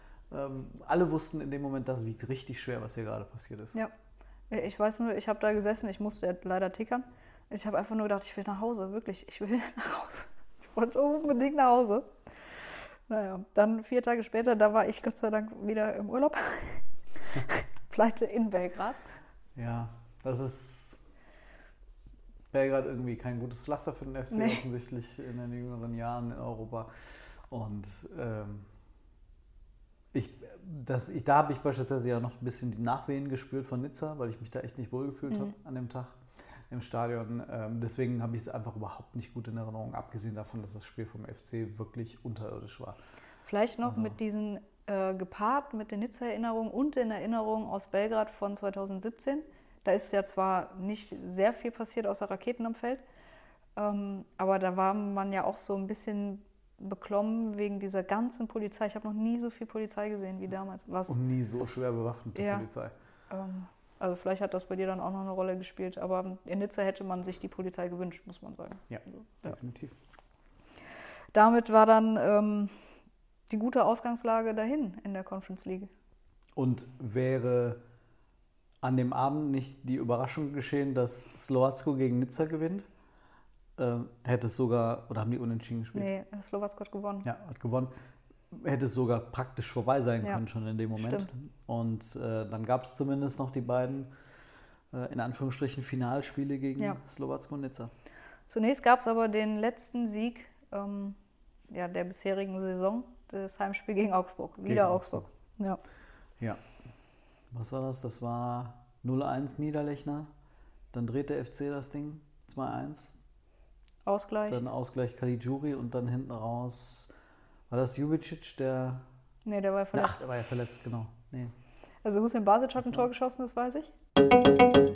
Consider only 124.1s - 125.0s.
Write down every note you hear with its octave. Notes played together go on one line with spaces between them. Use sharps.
C#3
B3
C#3
B3
C#3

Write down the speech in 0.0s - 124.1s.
Ähm, alle wussten in dem Moment, das wiegt richtig schwer, was hier gerade passiert ist. ja. Ich weiß nur, ich habe da gesessen, ich musste leider tickern. Ich habe einfach nur gedacht, ich will nach Hause, wirklich, ich will nach Hause. Ich wollte unbedingt nach Hause. Naja, dann vier Tage später, da war ich Gott sei Dank wieder im Urlaub. Pleite in Belgrad. Ja, das ist Belgrad irgendwie kein gutes Pflaster für den FC, Nee. offensichtlich in den jüngeren Jahren in Europa. Und ähm, Ich, das, ich, da habe ich beispielsweise ja noch ein bisschen die Nachwehen gespürt von Nizza, weil ich mich da echt nicht wohlgefühlt habe an dem Tag im Stadion. Ähm, deswegen habe ich es einfach überhaupt nicht gut in Erinnerung, abgesehen davon, dass das Spiel vom FC wirklich unterirdisch war. Vielleicht noch mit diesen äh, gepaart mit den Nizza-Erinnerungen und den Erinnerungen aus Belgrad von 2017. Da ist ja zwar nicht sehr viel passiert außer Raketen am Feld, ähm, aber da war man ja auch so ein bisschen beklommen wegen dieser ganzen Polizei. Ich habe noch nie so viel Polizei gesehen wie damals. Was, Und nie so schwer bewaffnete Ja. Polizei. ähm, also vielleicht hat das bei dir dann auch noch eine Rolle gespielt, aber in Nizza hätte man sich die Polizei gewünscht, muss man sagen. Ja, Also, definitiv. Damit war dann ähm, die gute Ausgangslage dahin in der Conference League. Und wäre an dem Abend nicht die Überraschung geschehen, dass Slowacko gegen Nizza gewinnt, ähm, hätte es sogar, oder haben die unentschieden gespielt? Nee, Slowacko hat gewonnen. Ja, hat gewonnen. Hätte es sogar praktisch vorbei sein Ja, können schon in dem Moment. stimmt. Und äh, dann gab es zumindest noch die beiden, äh, in Anführungsstrichen, Finalspiele gegen Ja. Slowacko und Nizza. Zunächst gab es aber den letzten Sieg ähm, ja, der bisherigen Saison, das Heimspiel gegen Augsburg. Wieder Gegen Augsburg. Ja. Ja. Was war das? Das war 0-1 Niederlechner. Dann dreht der FC das Ding 2-1. Ausgleich. Dann Ausgleich Caligiuri und dann hinten raus. War das Jubicic, der. nee, der war Ach, verletzt. der war ja verletzt, genau. Nee. Also Hussein Basic hat ein Tor geschossen, das weiß ich.